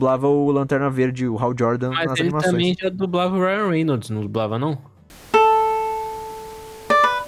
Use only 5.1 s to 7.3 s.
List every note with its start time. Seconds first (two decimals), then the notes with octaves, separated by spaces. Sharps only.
5.34 A4
6.90 D5
7.04 B4